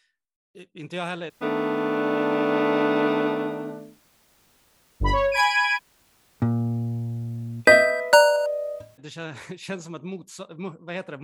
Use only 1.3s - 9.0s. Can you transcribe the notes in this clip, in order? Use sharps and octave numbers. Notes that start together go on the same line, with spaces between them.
D#3 A3 B3 D4
G1 B5
C#5
G#5 B5 G#6 D7 D#7
A#2
B4 D#5 E5 G6 B6
D5 A#5 F#6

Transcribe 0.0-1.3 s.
Inte jag heller.